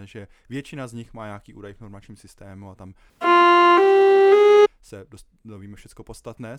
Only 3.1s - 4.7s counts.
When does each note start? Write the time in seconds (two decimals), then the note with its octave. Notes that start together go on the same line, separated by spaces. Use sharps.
3.23 F4
3.78 G4
4.32 G#4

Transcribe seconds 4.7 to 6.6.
se dost- dovíme všechno podstatné.